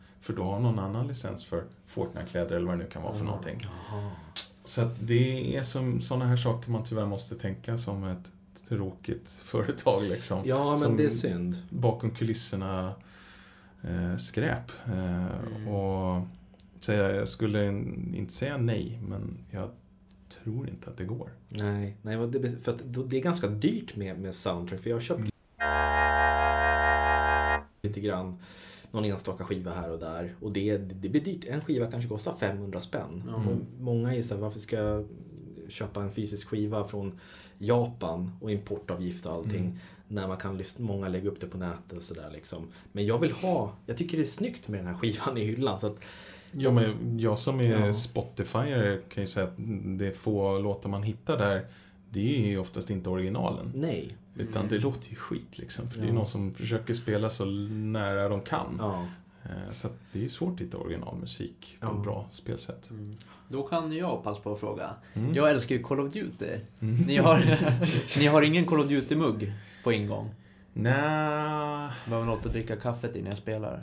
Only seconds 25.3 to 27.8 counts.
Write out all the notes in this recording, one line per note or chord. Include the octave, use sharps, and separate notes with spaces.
D2 F5 G#5 G6 A#6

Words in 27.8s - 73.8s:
lite grann någon enstaka skiva här och där. Och det, det blir dyrt. En skiva kanske kostar 500 spänn. Och många är så här, varför ska jag köpa en fysisk skiva från Japan och importavgift och allting. Mm. När man kan många lägga upp det på nätet och sådär liksom. Men jag vill ha, jag tycker det är snyggt med den här skivan i hyllan. Så att, Ja, men jag som är Ja. Spotifyer kan ju säga att det är få låtar man hittar där, det är ju oftast inte originalen. nej. Utan det låter ju skit liksom. För det är ju Ja. någon som försöker spela så nära de kan. Ja. Eh, Så att det är ju svårt att hitta originalmusik på Ja. ett bra spelsätt. Mm. Då kan jag passa på att fråga. Mm. Jag älskar ju Call of Duty. Mm. Ni har, ni har ingen Call of Duty-mugg på ingång? Nja, Behöver något att dricka kaffet i när jag spelar?